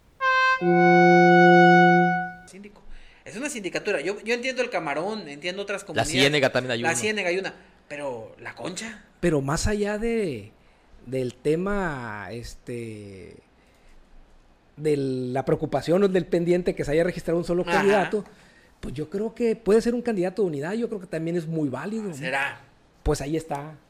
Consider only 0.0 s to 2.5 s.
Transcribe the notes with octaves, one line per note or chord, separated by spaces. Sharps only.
C5
F3 F#5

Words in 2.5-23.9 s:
síndico. Es una sindicatura. Yo, yo entiendo el camarón, entiendo otras comunidades. La ciénega también hay una. La ciénega hay una. Pero la concha. Pero más allá de del tema, este de la preocupación o del pendiente que se haya registrado un solo candidato, pues yo creo que puede ser un candidato de unidad, yo creo que también es muy válido. ¿Será? Pues ahí está